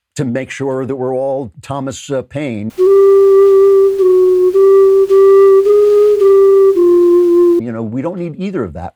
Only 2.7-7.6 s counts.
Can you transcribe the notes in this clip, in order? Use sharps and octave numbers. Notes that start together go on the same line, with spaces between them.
F#4
G4
G4
F#4
G4
G4
G#4
G4
F4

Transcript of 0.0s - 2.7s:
to make sure that we're all Thomas uh, Paine.